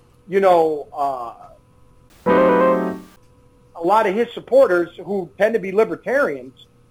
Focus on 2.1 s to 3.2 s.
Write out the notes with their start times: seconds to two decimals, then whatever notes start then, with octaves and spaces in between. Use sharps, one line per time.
2.26 F#3 A3 C4 D#4 G4 B4
2.38 C5
2.49 B4
2.61 C5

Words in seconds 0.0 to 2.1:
you know, uh,